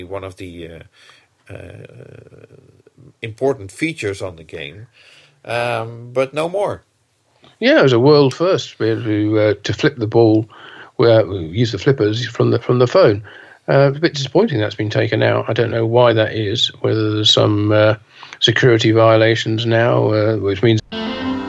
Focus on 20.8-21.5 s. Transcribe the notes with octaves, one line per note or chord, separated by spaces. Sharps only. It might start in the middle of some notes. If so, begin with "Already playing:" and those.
F2 A3
C4
G2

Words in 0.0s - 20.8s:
one of the uh, uh, important features on the game. Um, but no more. Yeah, it was a world first to to uh, to flip the ball, where use the flippers from the from the phone. Uh, a bit disappointing that's been taken out. I don't know why that is. Whether there's some uh, security violations now, uh, which means